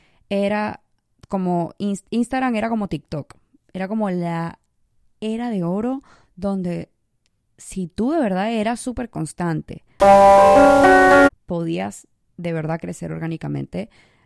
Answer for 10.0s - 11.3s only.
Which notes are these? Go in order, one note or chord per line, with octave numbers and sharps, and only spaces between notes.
G3
C5
C#4
F#4
C#4